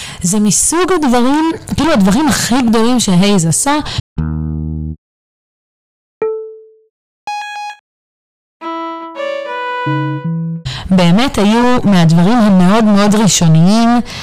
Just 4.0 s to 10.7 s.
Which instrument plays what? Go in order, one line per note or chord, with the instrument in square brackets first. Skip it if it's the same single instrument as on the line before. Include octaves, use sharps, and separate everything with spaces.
[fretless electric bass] D#2
[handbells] A4
[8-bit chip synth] G#5
[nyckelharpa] E4
C#5 D5
B4
[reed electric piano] C#3 D#4
E3